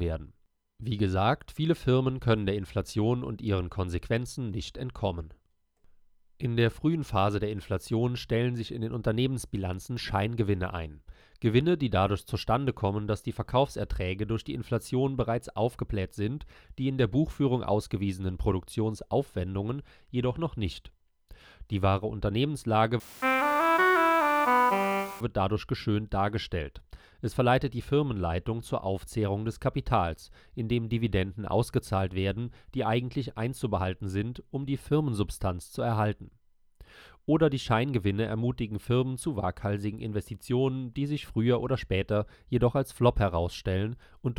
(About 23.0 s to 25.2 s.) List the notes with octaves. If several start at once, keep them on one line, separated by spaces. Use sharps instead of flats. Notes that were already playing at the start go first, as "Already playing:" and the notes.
C4
D4
E4
F#4
E4
D4
B3
G3